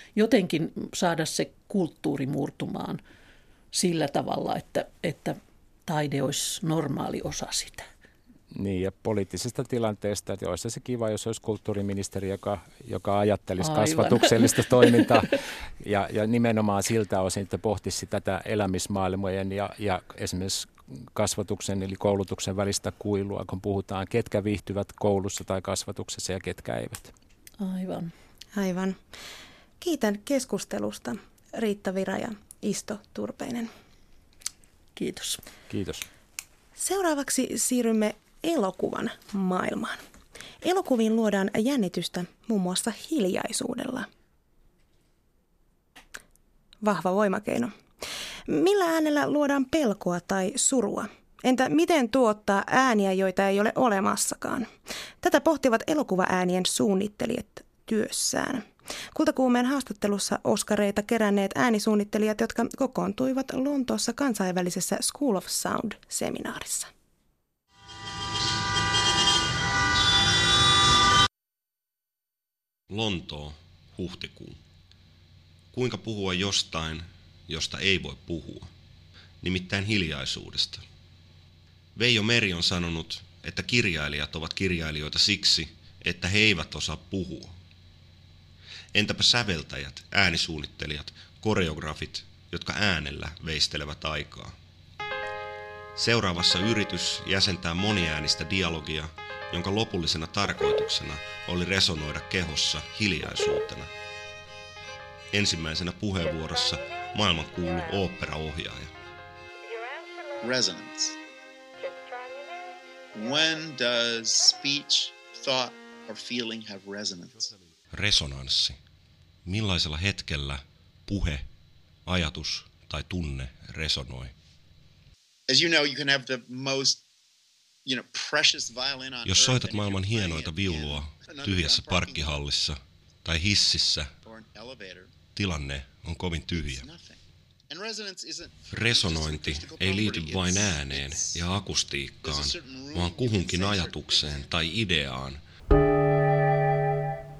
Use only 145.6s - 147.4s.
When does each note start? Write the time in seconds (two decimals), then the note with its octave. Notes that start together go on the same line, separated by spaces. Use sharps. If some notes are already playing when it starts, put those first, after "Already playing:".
145.71 D3 G#4 D5 E5 G5